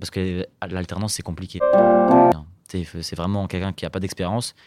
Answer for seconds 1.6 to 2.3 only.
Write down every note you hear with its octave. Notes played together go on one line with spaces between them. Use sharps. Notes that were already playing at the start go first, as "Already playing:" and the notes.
Already playing: C5 D5
A#2 G3
C3 F3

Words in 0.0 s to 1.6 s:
Parce que l'alternance, c'est compliqué.